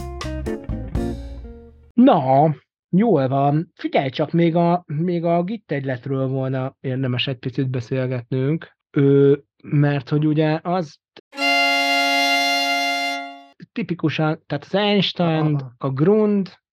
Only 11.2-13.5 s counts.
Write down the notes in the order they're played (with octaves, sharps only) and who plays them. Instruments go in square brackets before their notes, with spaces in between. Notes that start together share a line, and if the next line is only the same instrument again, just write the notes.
[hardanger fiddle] C#4 F5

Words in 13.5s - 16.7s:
tipikusan, tehát az Einstein, Aha. a Grund,